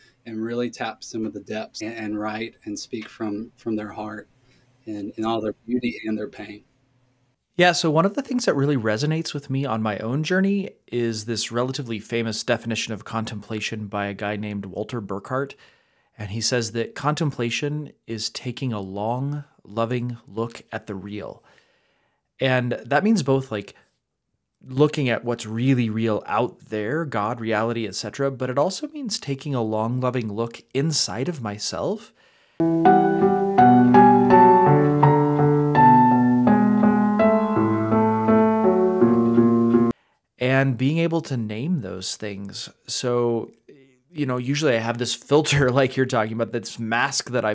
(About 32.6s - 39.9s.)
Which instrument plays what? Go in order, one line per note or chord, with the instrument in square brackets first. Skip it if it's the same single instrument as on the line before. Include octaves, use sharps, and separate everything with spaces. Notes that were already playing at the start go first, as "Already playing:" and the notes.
Already playing: [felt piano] E3
G3 F#5
G3
B2 F#5
G3 G#5
F#3 A5
D3
D3 A#5
D3
B2 A5
B2
G#3 G#5
G#3
A3 E5
A2
A3
A3
F#3
A#2
A#2
A#2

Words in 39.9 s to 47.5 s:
and being able to name those things. So you know, usually I have this filter like you're talking about, this mask that I